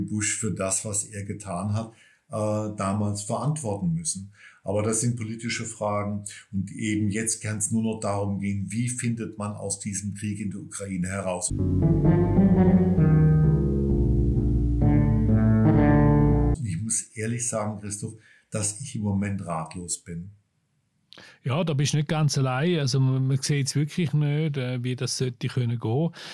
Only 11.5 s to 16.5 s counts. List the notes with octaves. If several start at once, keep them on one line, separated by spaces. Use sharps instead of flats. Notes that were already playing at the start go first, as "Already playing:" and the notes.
Already playing: G1
F#2
D3 E3
G#1 D#3 F3
F3 G3
F#2
F#3
F3 G3
C#2 D#3
C#2
A#1
A#1
A2 D3
A2
D#3
A#1 D3
A#1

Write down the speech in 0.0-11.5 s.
Bush für das, was er getan hat, äh, damals verantworten müssen. Aber das sind politische Fragen und eben jetzt kann es nur noch darum gehen, wie findet man aus diesem Krieg in der Ukraine heraus.